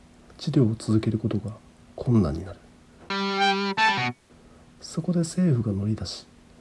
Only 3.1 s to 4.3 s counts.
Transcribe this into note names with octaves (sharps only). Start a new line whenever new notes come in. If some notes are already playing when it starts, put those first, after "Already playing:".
Already playing: G3
G5
A3 A5
G3
B2